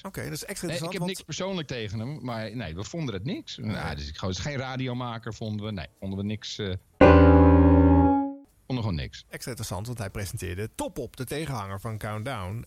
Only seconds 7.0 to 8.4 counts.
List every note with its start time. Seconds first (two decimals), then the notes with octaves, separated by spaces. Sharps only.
7.01 E2 C#4 D4 G4 B4 C5